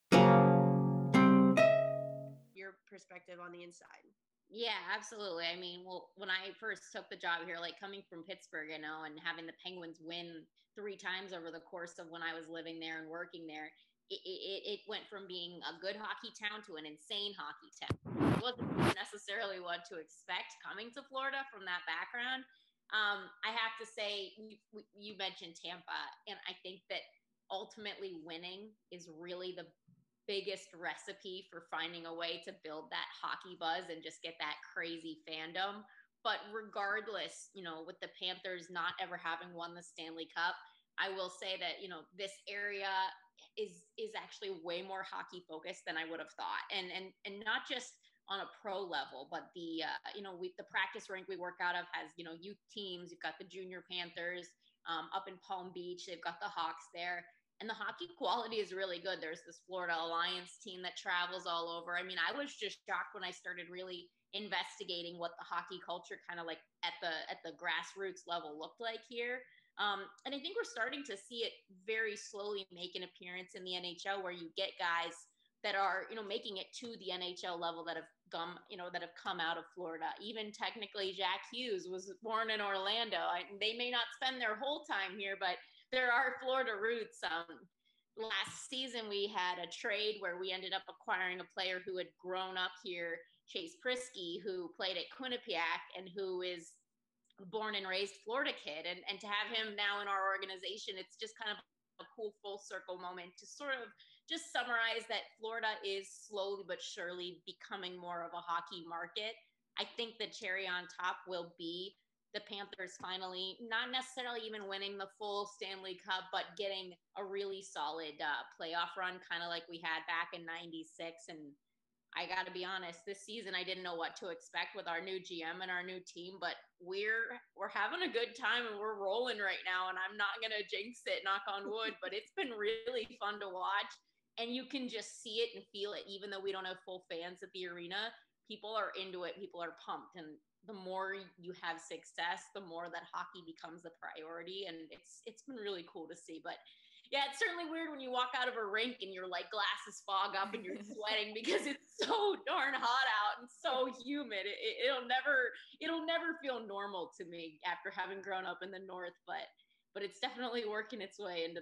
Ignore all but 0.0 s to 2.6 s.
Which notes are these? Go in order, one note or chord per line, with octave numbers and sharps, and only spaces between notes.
C#3 F3 F#3 A#3 C#4
G3 C4
D#5 E5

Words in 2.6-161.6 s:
your perspective on the inside. Yeah, absolutely. I mean, well, when I first took the job here, like coming from Pittsburgh, you know, and having the Penguins win three times over the course of when I was living there and working there, it, it, it went from being a good hockey town to an insane hockey town. It wasn't necessarily what to expect coming to Florida from that background. Um, I have to say, you, you mentioned Tampa, and I think that ultimately winning is really the biggest recipe for finding a way to build that hockey buzz and just get that crazy fandom. But regardless, you know, with the Panthers not ever having won the Stanley Cup, I will say that, you know, this area is is actually way more hockey focused than I would have thought. And and and not just on a pro level, but the uh, you know we the practice rink we work out of has you know youth teams. You've got the junior Panthers um, up in Palm Beach. They've got the Hawks there and the hockey quality is really good. There's this Florida Alliance team that travels all over. I mean, I was just shocked when I started really investigating what the hockey culture kind of like at the at the grassroots level looked like here. Um, and I think we're starting to see it very slowly make an appearance in the NHL, where you get guys that are you know making it to the NHL level that have come you know that have come out of Florida. Even technically, Jack Hughes was born in Orlando. I, they may not spend their whole time here, but there are Florida roots. Um, last season we had a trade where we ended up acquiring a player who had grown up here, Chase Priskie, who played at Quinnipiac and who is born and raised Florida kid. And, and to have him now in our organization, it's just kind of a cool full circle moment to sort of just summarize that Florida is slowly but surely becoming more of a hockey market. I think the cherry on top will be the Panthers finally not necessarily even winning the full Stanley Cup, but getting a really solid uh, playoff run, kind of like we had back in '96. And I got to be honest, this season I didn't know what to expect with our new GM and our new team, but we're we're having a good time and we're rolling right now. And I'm not gonna jinx it, knock on wood, but it's been really fun to watch. And you can just see it and feel it, even though we don't have full fans at the arena. People are into it. People are pumped, and the more you have success, the more that hockey becomes a priority. And it's it's been really cool to see. But yeah, it's certainly weird when you walk out of a rink and your like glasses fog up and you're sweating because it's so darn hot out and so humid. It, it'll never it'll never feel normal to me after having grown up in the north, but but it's definitely working its way into